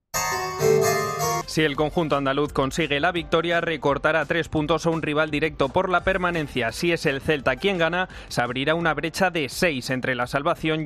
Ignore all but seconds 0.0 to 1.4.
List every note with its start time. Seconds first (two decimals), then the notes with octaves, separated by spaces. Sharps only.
0.14 C5 C#5 D#5 F#5 A5 A#5
0.32 F#4
0.59 D3 G3 A3 C5
0.82 G#4 C5 D5 D#5 F5 G#5
1.19 F4 A#4 C#5 F5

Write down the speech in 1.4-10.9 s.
Si el conjunto andaluz consigue la victoria, recortará tres puntos a un rival directo por la permanencia. Si es el Celta quien gana, se abrirá una brecha de seis entre la salvación